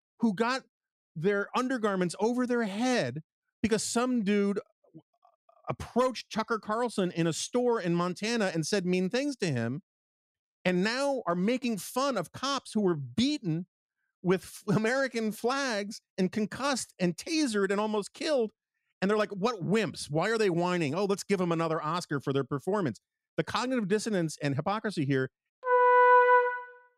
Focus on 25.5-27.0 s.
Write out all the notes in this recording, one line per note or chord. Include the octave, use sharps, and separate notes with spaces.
B4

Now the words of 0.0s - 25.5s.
who got their undergarments over their head because some dude approached Tucker Carlson in a store in Montana and said mean things to him, and now are making fun of cops who were beaten with American flags and concussed and tasered and almost killed. And they're like, what wimps? Why are they whining? Oh, let's give them another Oscar for their performance. The cognitive dissonance and hypocrisy here